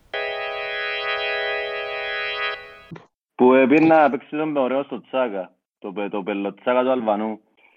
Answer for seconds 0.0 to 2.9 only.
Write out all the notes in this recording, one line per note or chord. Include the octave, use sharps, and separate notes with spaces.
G#4 B4 C#5 D#5 E5 G5